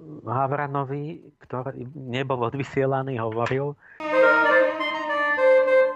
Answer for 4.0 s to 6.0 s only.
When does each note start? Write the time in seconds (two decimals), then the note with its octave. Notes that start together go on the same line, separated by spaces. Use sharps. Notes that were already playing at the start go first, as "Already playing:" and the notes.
Already playing: D#4
4.12 C5
4.22 A#4
4.45 D5
4.50 C5
4.80 C6
4.94 A#5
5.09 D4 D5
5.38 C5
5.67 C5